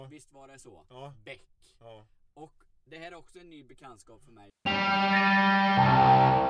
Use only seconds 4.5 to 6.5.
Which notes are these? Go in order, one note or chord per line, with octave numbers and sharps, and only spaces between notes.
G3 F7
A6 A#6 D#7
C2 G5 A5 A#5